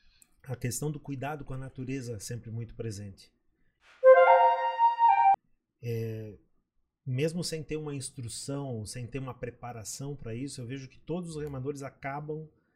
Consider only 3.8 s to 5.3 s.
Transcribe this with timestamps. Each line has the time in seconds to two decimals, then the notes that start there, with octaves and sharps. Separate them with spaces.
4.04 C5
4.15 F5
4.27 A#5
5.09 G5